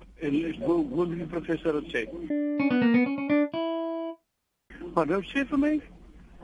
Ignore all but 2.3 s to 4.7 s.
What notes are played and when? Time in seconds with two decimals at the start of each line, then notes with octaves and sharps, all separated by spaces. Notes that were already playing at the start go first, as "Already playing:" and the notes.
Already playing: D4
2.60 C#4
2.71 B3
2.82 A#3
2.94 B3
3.06 C#4
3.18 C#4
3.30 D4
3.54 E4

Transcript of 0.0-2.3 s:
en ek wil die professor het sê.